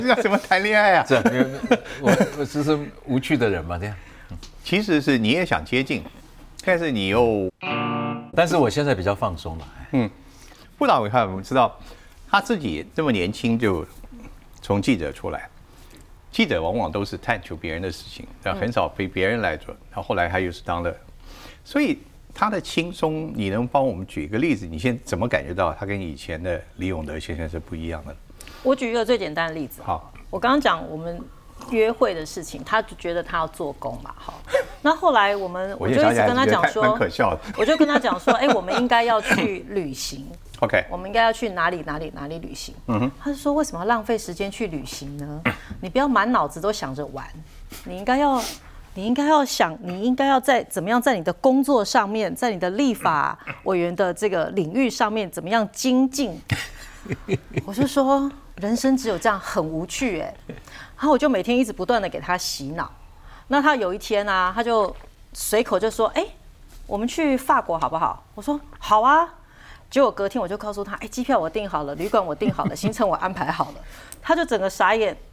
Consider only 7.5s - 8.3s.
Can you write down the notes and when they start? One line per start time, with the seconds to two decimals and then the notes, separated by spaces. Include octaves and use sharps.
7.63 F#3
7.67 D3
7.70 A#2